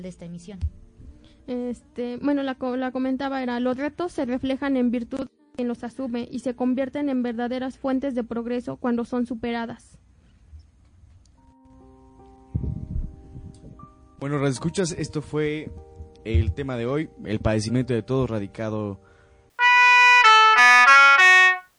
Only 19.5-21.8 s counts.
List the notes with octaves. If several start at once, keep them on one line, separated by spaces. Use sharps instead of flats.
B4
A4
B3
C#4
F#4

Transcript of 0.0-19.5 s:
de esta emisión. Este bueno la, la comentaba era los retos se reflejan en virtud quien los asume y se convierten en verdaderas fuentes de progreso cuando son superadas. Bueno, escuchas, esto fue el tema de hoy, el padecimiento de todos radicado